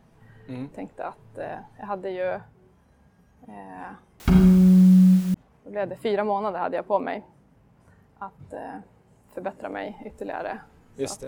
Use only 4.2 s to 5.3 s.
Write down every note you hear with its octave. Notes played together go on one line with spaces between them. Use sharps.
F#3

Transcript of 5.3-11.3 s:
då blev det fyra månader hade jag på mig att eh, förbättra mig ytterligare Just det.